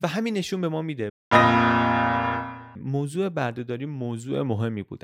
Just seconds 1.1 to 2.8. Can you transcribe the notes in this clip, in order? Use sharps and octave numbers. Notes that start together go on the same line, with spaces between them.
F1 A#2 D#5 B5 D#6 A#6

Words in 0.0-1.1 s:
و همین نشون به ما میده.